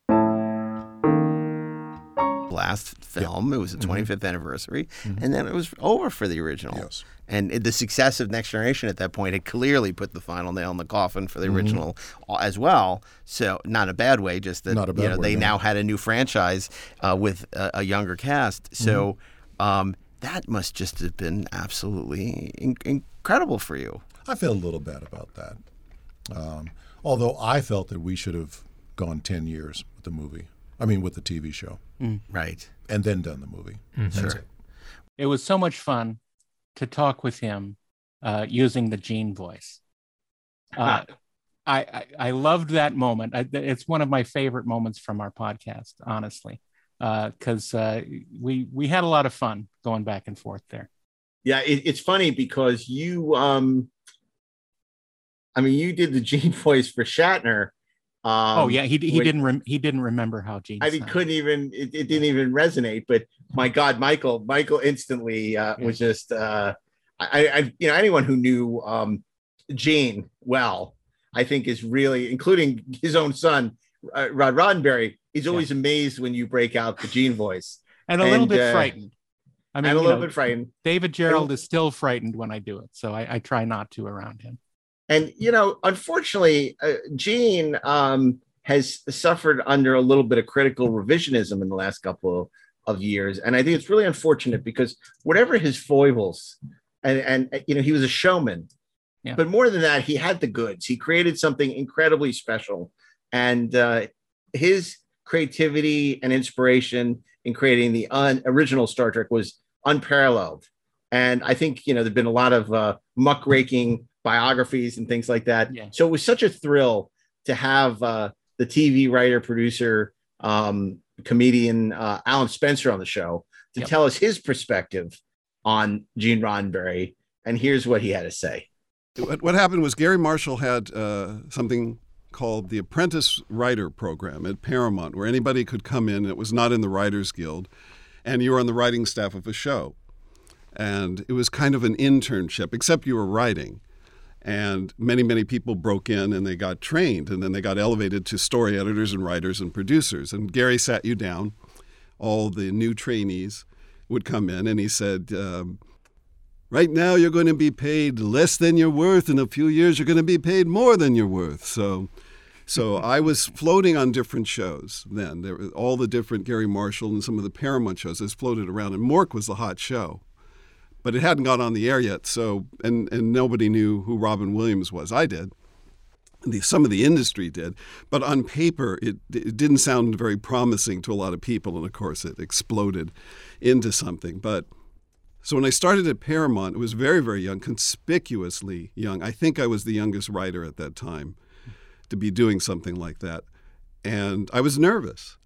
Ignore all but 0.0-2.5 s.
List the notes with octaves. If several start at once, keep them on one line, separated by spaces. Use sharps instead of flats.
A2 E4 A5
D#3 A#3
C#5 A#5 C#6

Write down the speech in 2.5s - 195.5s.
last film. It was the 25th anniversary, and then it was over for the original. Yes. And the success of Next Generation at that point had clearly put the final nail in the coffin for the original uh, as well. So, not a bad way, just that you know, way, they no. now had a new franchise uh, with a, a younger cast. So, um, that must just have been absolutely in- incredible for you. I feel a little bad about that. Um, although I felt that we should have gone 10 years the movie. I mean, with the TV show, Right. and then done the movie. That's Sure. it. It was so much fun to talk with him uh, using the Gene voice. Uh, I, I I loved that moment. I, it's one of my favorite moments from our podcast, honestly, because uh, we we had a lot of fun going back and forth there. Yeah, it, it's funny because you, um, I mean, you did the Gene voice for Shatner. Um, oh yeah, he he when- didn't rem- he didn't remember how Gene. I mean, sounded. couldn't even it, it didn't even resonate. But my God, Michael, Michael instantly uh, was just uh, I, I you know anyone who knew um, Gene well, I think is really including his own son uh, Rod Roddenberry. He's always amazed when you break out the Gene voice and a little and, bit uh, frightened. I mean, a little know, bit frightened. David Gerrold is still frightened when I do it, so I, I try not to around him. And you know, unfortunately, uh, Gene um, has suffered under a little bit of critical revisionism in the last couple of, years, and I think it's really unfortunate because whatever his foibles, and and uh, you know, he was a showman, Yeah. but more than that, he had the goods. He created something incredibly special, and uh, his creativity and inspiration in creating the un- original Star Trek was unparalleled. And I think you know there've been a lot of uh, muckraking biographies and things like that. Yeah. So it was such a thrill to have uh, the TV writer, producer, um, comedian uh, Alan Spencer on the show to Yep. tell us his perspective on Gene Roddenberry. And here's what he had to say. What, what happened was Garry Marshall had uh, something called the Apprentice Writer Program at Paramount, where anybody could come in. It was not in the Writers Guild, and you were on the writing staff of a show. And it was kind of an internship, except you were writing. And many, many people broke in and they got trained, and then they got elevated to story editors and writers and producers. And Gary sat you down. All the new trainees would come in, and he said, um, Right now, you're going to be paid less than you're worth. In a few years, you're going to be paid more than you're worth. So, so I was floating on different shows then. There were all the different Garry Marshall and some of the Paramount shows. I floated around, and Mork was the hot show, but it hadn't gone on the air yet. So, and and nobody knew who Robin Williams was. I did. The, some of the industry did, but on paper, it, it didn't sound very promising to a lot of people. And of course, it exploded into something. But so when I started at Paramount, it was very, very young, conspicuously young. I think I was the youngest writer at that time to be doing something like that. And I was nervous.